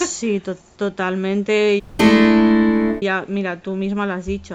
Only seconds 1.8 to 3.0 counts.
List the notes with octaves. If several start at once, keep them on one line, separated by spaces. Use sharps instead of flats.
G#3 A3 D4 E4